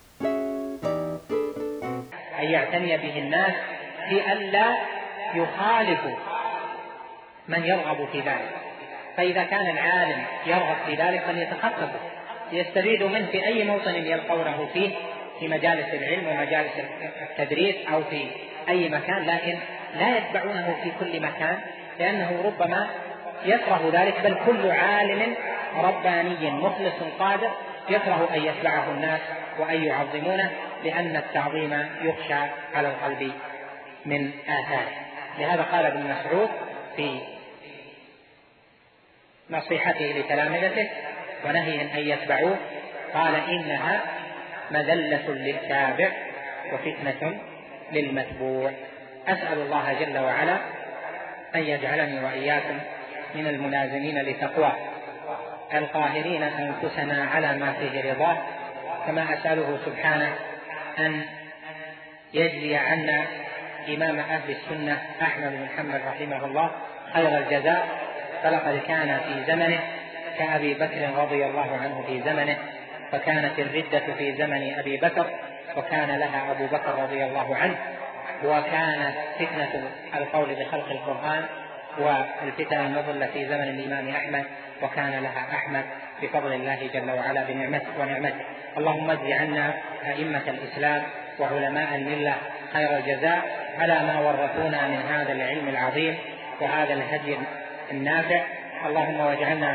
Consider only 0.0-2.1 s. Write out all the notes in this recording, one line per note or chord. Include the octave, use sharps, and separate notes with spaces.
C#4 F#4 G#4 E5
E2 E3 D#4 G4 A4 D5
D4 G#4 A4 B4
D4 A4
B2 C4 F#4 F#5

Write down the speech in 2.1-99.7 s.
أن يعتني به الناس في ألا يخالفوا من يرغب في ذلك. فإذا كان العالم يرغب في ذلك فليتخطبه ليستفيدوا منه في أي موطن يلقونه فيه في مجالس العلم ومجالس التدريس أو في أي مكان لكن لا يتبعونه في كل مكان لأنه ربما يكره ذلك بل كل عالم رباني مخلص قادر يكره أن يتبعه الناس وأن يعظمونه لأن التعظيم يخشى على القلب من آثاره. لهذا قال ابن مسعود في نصيحته لتلامذته ونهي أن يتبعوه. قال إنها مذلة للتابع وفتنة للمتبوع. أسأل الله جل وعلا أن يجعلني وإياكم من الملازمين لتقواه. القاهرين أنفسنا على ما فيه رضاه كما أسأله سبحانه أن يجزي عنا إمام أهل السنة أحمد بن محمد رحمه الله خير الجزاء. فلقد كان في زمنه كأبي بكر رضي الله عنه في زمنه فكانت الردة في زمن أبي بكر وكان لها أبو بكر رضي الله عنه وكانت فتنة القول بخلق القرآن والفتن المضلة في زمن الإمام أحمد وكان لها أحمد بفضل الله جل وعلا بنعمته ونعمته. اللهم اجز عنا أئمة الإسلام وعلماء الملة خير الجزاء على ما ورثونا من هذا العلم العظيم وهذا الهدي النافع. اللهم واجعلنا